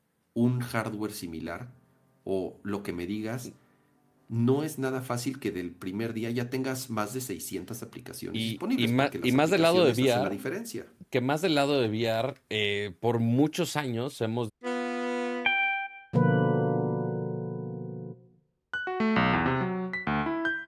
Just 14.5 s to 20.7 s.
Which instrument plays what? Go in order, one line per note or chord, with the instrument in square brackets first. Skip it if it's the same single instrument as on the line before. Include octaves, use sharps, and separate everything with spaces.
[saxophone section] B3 F4
[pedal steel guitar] G5
[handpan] B2 D3 F3 A#3 B4
[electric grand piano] F#6
F#4
A3
B1
E2
C3
F#3
B6
D2
E4
G6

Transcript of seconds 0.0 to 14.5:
un hardware similar, o lo que me digas, no es nada fácil que del primer día ya tengas más de 600 aplicaciones y, disponibles. Y, más, del lado de VR. La diferencia. Que más del lado de VR, eh, por muchos años hemos